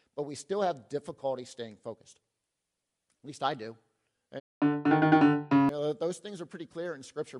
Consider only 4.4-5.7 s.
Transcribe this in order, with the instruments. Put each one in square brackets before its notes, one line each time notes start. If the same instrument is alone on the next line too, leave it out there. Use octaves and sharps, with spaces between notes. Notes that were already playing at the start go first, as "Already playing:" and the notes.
[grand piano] D3
D3
D#3
D#3
D#3
D3
C#3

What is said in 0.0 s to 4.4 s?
But we still have difficulty staying focused. At least I do. You